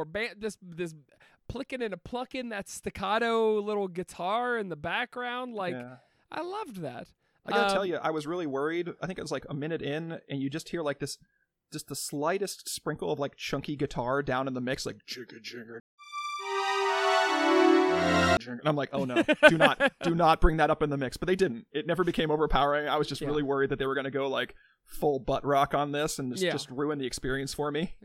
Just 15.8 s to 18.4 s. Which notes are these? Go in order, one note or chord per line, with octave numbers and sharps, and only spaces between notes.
D6
G4 A#5 B5 D#6
E5 F#5 A5 C#6 F#6
D4 E4 F#4
F2 C5 E5 F5 F6 A#6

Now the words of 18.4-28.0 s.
jigga. And I'm like, oh no, do not, do not bring that up in the mix. But they didn't. It never became overpowering. I was just Yeah. really worried that they were gonna go like full butt rock on this and just, Yeah. just ruin the experience for me.